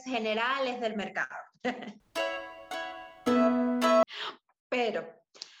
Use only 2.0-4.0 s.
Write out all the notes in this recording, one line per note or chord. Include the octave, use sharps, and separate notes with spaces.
E4 C#5 F#5
E4 C#5 F#5
A3 B3 E4 B4 E5
A3 E4 B4 E5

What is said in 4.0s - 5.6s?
pero,